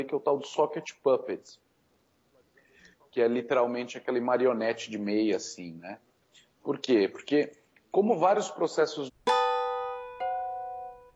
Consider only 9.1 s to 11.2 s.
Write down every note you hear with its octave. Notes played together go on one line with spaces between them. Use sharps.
B4 G5 A5 D#6
C5 F#5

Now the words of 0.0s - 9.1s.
que é o tal do socket puppets que é literalmente aquele marionete de meia, assim, né? Por quê? Porque, como vários processos